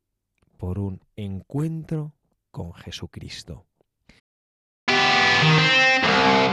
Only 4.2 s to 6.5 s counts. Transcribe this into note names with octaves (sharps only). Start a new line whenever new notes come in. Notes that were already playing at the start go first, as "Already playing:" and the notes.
B3 G4
D#3
C4
C2 F2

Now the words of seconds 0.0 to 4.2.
por un encuentro con Jesucristo.